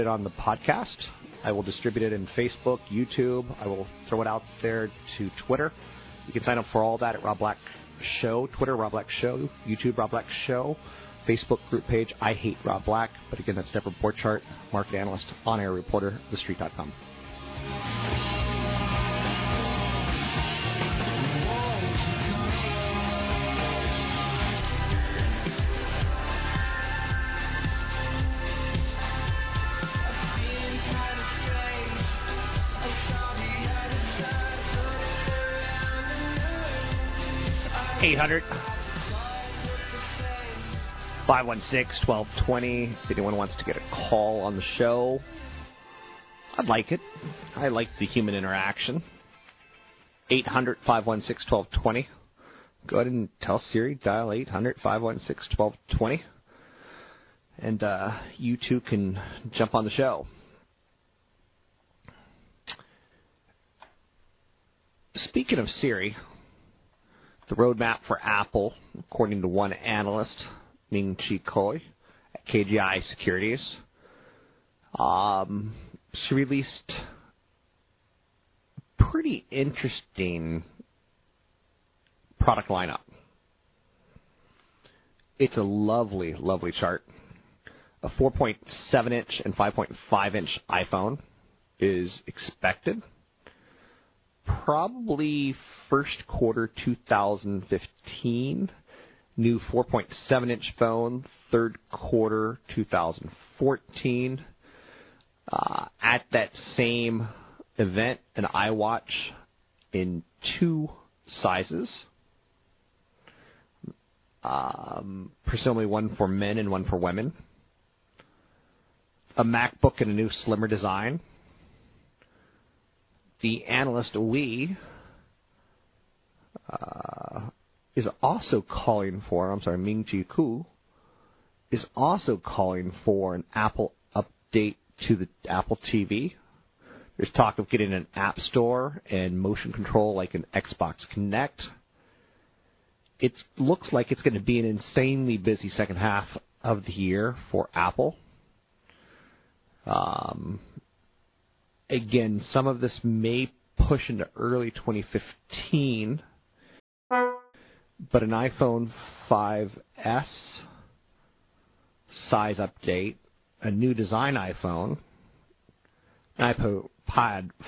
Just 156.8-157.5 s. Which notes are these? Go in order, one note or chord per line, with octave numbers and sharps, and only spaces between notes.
B3